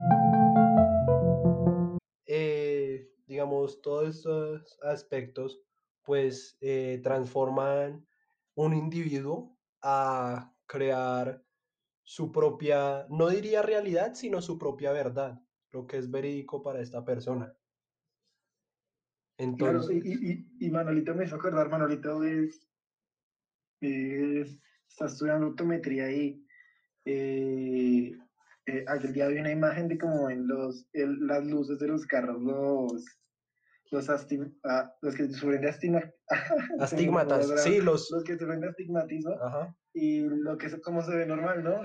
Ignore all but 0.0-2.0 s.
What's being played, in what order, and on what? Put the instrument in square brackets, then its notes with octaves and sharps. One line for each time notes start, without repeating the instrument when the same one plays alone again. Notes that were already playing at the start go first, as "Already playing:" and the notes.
Already playing: [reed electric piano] C3 E3 F3 F5
A3 G5
A3 G5
A3 F5
F2 E5
C3
B4
F3
F3
F3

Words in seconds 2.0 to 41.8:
eh, digamos, todos estos aspectos, pues eh, transforman un individuo a crear su propia, no diría realidad, sino su propia verdad, lo que es verídico para esta persona. Entonces... y, y, Manolito me hizo acordar, Manolito es, está estudiando optometría y eh, eh, aquel día vi una imagen de como en los, las luces de los carros, los, los, ah, los que sufren de astigmatas, sí, los... Los que sufren de astigmatismo. Ajá y lo que es como se ve normal, ¿no?